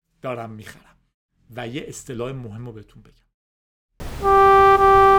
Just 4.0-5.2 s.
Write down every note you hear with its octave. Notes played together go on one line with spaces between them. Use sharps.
G4
G4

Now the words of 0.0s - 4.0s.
دارم می‌خرم. و یه اصطلاح مهم رو بهتون بگم.